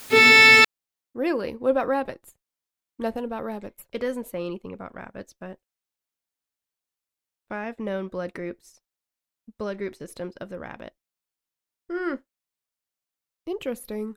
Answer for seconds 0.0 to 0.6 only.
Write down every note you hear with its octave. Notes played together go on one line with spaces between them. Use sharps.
A4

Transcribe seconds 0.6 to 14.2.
Really? What about rabbits? Nothing about rabbits. It doesn't say anything about rabbits, but five known blood groups, blood group systems of the rabbit. Hmm. Interesting.